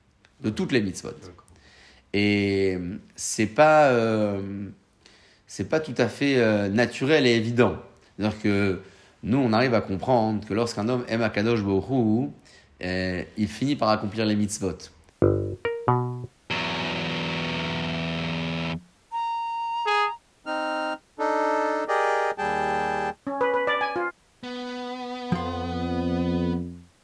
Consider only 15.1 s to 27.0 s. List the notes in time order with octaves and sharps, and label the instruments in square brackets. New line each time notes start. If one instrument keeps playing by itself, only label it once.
[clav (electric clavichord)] G1
A#4
B2
[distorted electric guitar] E2 F#3
[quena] A#5
[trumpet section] G#4
[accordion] C4 D#4 F6
D4 D#4 A4
G4 G#4 A#4 D5 D#5
D#2 G3 G#4 G5 A5
[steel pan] C#4
B4
B4
D5
G#5
F4
[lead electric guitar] B3
[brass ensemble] F2 [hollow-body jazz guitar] F3 C6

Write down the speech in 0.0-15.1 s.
de toutes les mitzvot. Et euh, c'est pas, euh, c'est pas tout à fait euh, naturel et évident. C'est-à-dire que nous, on arrive à comprendre que lorsqu'un homme aime Akadosh euh, il finit par accomplir les mitzvot.